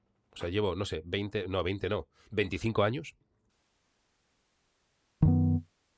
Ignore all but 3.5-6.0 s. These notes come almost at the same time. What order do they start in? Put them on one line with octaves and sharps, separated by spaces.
D#3 F#2 B3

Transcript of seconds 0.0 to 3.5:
o sea, llevo, no sé, 20, no, 20 no, 25 años,